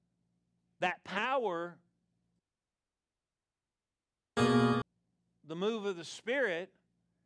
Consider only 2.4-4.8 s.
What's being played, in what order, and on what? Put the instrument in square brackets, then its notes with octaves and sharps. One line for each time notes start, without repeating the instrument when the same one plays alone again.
[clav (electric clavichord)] B2 A#3 [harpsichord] G#4 D5 D#5